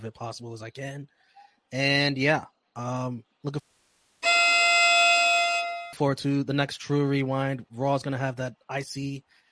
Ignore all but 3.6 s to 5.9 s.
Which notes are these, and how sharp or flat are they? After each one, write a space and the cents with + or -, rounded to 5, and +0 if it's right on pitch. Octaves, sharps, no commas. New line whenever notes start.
F5 -20 D#6 +45